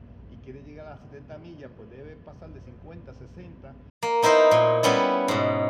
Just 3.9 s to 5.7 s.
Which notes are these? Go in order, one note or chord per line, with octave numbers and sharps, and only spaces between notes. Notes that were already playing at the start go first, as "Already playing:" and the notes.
A#3
B3 D#4 E4 A#4 C5
A#2
G3 B3 C#4 E4
G#2 B2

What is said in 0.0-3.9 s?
y quieres llegar a 70 millas, pues debes pasar de 50 a 60